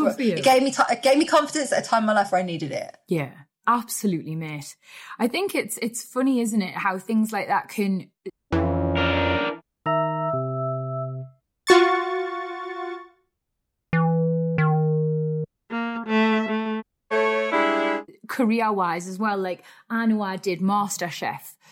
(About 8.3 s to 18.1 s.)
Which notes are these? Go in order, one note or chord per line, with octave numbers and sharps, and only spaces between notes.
F2 E3 C#4
D4 A#4
D#3 E5 A#5 E6
C3
F4 F#4 C#6 A6
E3
D#3
A#3
A3 E5
A3
A3 C#5
G3 G#3 D4 E4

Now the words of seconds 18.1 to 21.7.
career wise as well. Like I know I did MasterChef